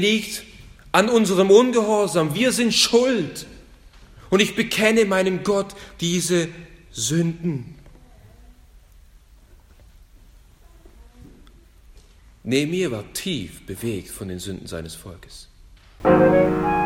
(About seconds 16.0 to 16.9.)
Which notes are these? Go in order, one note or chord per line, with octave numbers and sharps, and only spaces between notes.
A#1 G#2 D#3 F#3 A#3 C5
C5
C#5
G#5